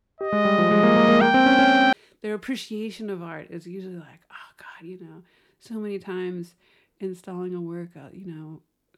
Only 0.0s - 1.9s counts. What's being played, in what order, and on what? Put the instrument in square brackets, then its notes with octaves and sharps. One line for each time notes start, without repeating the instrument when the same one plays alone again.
[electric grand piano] G4 [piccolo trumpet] D#5
[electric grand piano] G#3
G3
F3
G#3
A#3
A#3
A#3
[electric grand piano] A#3 [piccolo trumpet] G5
[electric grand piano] C4
C#4
C#4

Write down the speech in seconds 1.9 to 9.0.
their appreciation of art is usually like, oh God, you know, so many times installing a work, uh, you know,